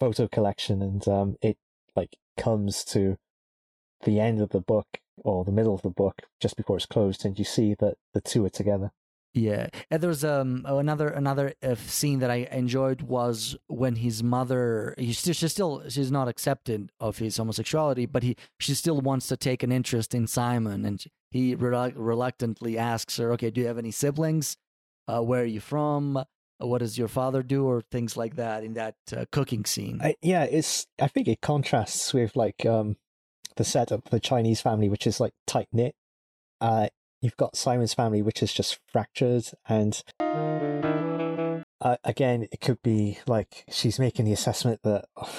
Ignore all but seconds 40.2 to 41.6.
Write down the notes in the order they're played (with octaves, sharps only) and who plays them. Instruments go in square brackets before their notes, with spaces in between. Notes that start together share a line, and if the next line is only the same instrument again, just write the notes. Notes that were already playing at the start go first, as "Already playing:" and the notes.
Already playing: [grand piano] D#4 F4
[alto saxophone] D#3
D3
[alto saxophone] D#3 [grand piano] D4 E4
[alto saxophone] E3
E3
E3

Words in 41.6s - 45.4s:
uh, again, it could be like she's making the assessment that